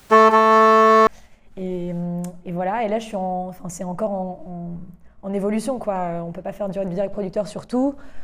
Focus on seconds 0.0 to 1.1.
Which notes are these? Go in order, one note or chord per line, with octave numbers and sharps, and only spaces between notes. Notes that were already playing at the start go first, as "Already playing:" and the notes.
A3 A4
A3 A4